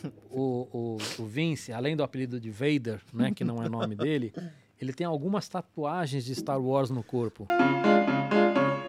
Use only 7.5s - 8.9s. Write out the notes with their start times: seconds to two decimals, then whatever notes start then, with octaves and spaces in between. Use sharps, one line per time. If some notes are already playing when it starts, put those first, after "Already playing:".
Already playing: F4 F5
7.59 C#3
7.84 G#3 D4 F4
8.08 C#3
8.31 G#3 D4 F4
8.55 C#3 C#5